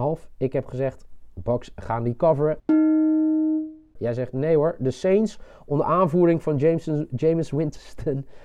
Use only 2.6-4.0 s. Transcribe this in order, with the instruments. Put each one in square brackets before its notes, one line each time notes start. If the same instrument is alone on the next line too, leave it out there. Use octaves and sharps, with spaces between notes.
[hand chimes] D#4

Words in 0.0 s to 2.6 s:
Ik heb gezegd, Bucks gaan die coveren.